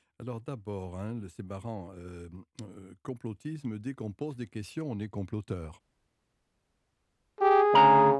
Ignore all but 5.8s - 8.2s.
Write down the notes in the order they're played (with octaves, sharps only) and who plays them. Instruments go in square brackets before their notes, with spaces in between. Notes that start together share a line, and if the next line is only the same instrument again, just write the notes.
[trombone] G4 [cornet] G#4
[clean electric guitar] D2 A#5 [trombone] C#3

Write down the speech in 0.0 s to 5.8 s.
Alors d'abord, hein, c'est marrant, euh, euh, complotisme, dès qu'on pose des questions, on est comploteur.